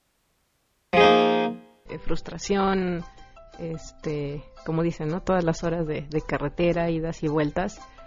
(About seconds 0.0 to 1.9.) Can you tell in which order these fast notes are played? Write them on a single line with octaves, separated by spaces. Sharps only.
F3 G#4 D#4 A#3